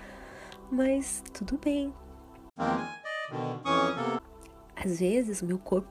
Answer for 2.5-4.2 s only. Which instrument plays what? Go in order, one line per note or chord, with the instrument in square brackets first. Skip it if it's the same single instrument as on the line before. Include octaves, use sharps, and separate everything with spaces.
[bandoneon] E2 D#3 F3 G#3 A#3 C4
G#5
D5 D#5
B2 D3 D#3
F2 E3 C#4 C#6 D#6
C3 A#3 B3 A4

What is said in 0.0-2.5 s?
mas tudo bem.